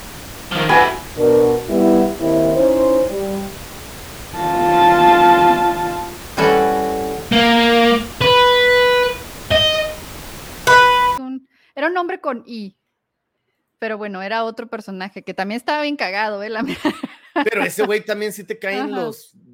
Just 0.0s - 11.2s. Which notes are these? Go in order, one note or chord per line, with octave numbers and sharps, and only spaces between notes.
D#3 F3
D3 E4 F#4 B4 G#5
B2 D4 A#4
G3 B3 E4
D#2 D#3 C4 E4
C#4 D#4 E4 C5
G3
F4 A5
E3 G3 C#4 F#4 A4 F#5
A#3
B4
D#5
B4